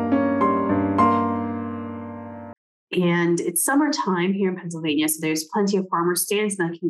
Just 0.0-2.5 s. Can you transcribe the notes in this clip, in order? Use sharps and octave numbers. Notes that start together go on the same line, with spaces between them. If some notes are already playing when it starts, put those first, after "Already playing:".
Already playing: G2 G3 A#3 A#5
C#4
G3 C6
G2
A#3 C6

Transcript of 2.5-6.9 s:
And it's summertime here in Pennsylvania, so there's plenty of farmer stands, and I can